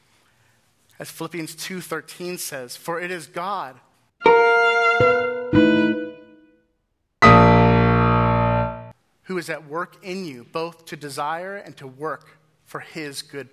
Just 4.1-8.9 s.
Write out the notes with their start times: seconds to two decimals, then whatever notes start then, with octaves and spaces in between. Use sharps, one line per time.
4.26 A#4 F5
5.00 B4
5.53 A3 D#4 E4 B4
7.22 A#1 A#3 D#6 B6